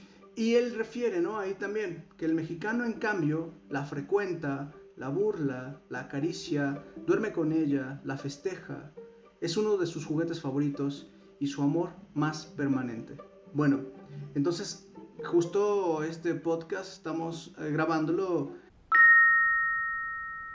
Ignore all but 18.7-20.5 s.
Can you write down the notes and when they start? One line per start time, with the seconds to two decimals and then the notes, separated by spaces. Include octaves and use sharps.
18.92 E6 A#6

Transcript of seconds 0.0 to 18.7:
Y él refiere, ¿no? Ahí también, que el mexicano en cambio la frecuenta, la burla, la acaricia, duerme con ella, la festeja, es uno de sus juguetes favoritos y su amor más permanente. Bueno, entonces justo este podcast estamos eh, grabándolo